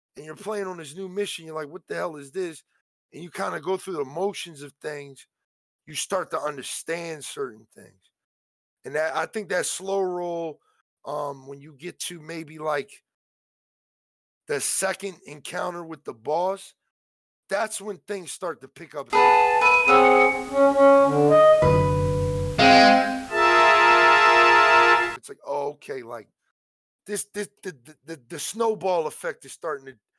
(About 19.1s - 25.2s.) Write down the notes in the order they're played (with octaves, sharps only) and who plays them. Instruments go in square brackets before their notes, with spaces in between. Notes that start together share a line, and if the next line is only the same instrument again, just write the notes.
[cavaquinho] G#4 B4 F#5 [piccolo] A5
[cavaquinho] B4 E5 [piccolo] D#7
[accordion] C4 G#4 [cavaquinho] C#5 F#5 G#5 [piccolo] E6
[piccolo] C#7
[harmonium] C#4
C#4
D3
D#5
[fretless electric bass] F1 F#2 D3 [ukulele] B4
[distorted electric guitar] G#3 [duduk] C4 [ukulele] F5
[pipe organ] F4 G#4 A#4 E5 A5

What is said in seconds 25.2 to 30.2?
It's like, oh, okay, like this, this, the, the, the, the snowball effect is starting to